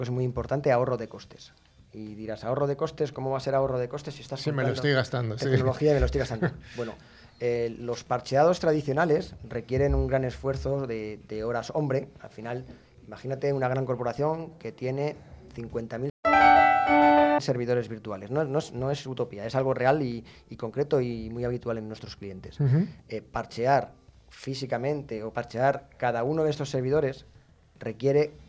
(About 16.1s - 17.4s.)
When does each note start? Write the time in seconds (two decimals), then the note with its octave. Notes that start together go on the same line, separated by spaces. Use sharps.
16.25 D4 E5
16.33 G5
16.41 F#5
16.56 E5
16.87 D4 F#5
17.02 F#5
17.18 D5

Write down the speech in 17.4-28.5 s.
servidores virtuales. No, no, es, utopía, es algo real y, concreto y muy habitual en nuestros clientes. Eh, parchear físicamente o parchear cada uno de estos servidores requiere